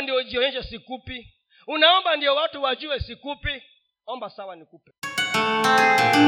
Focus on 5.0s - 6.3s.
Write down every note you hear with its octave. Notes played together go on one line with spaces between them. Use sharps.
C#5
F#5
A3
C4
G#4
A#2
D4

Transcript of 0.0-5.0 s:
ndio ujionyeshe sikupi unaomba ndio watu wajue sikupi omba sawa nikupe.